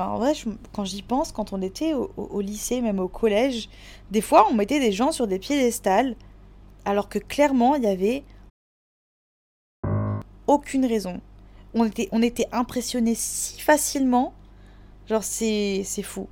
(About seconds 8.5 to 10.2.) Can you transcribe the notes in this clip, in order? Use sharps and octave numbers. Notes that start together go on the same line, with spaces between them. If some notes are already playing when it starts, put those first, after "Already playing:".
G#1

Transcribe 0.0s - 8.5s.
Hein. En vrai, quand j'y pense, quand on était au, lycée, même au collège, des fois, on mettait des gens sur des piédestals, alors que clairement, il n'y avait